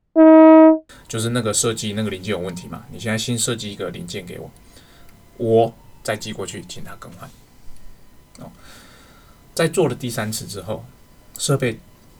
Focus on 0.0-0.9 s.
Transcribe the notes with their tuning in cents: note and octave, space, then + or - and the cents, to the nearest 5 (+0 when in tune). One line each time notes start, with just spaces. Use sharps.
D#4 +35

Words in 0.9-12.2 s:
就是那个设计那个零件有问题嘛？你现在新设计一个零件给我，我再寄过去，请他更换。哦，在做了第三次之后，设备